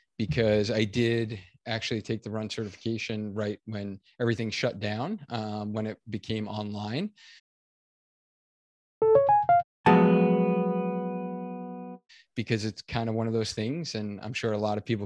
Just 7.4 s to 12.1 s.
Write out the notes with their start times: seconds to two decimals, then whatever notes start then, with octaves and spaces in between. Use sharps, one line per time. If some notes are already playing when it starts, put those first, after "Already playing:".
9.02 A4
9.15 C#5
9.29 G#5
9.49 F5
9.86 F3 F#3 G#3 B3 A5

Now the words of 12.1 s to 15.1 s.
because it's kind of one of those things, and I'm sure a lot of people